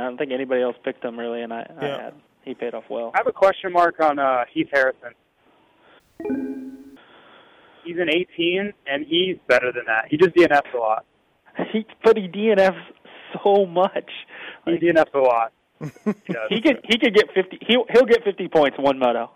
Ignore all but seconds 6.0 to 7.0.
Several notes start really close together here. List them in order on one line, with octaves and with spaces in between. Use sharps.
E4 G#4 C4 C#4